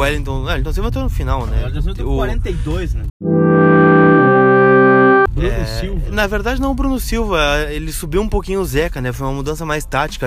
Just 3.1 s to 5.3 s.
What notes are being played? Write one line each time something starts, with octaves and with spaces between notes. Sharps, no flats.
G2 E3 A3 D4 G4
C3 G3 C4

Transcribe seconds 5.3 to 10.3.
Bruno é, Silva. Na verdade, não o Bruno Silva. Ele subiu um pouquinho o Zeca, né? Foi uma mudança mais tática.